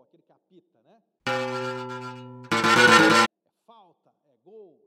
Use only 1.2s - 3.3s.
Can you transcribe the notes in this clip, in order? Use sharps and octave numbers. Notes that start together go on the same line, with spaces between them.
B2
A2
A2
A#2
A2
G#2
A2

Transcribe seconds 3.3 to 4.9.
É falta, é gol,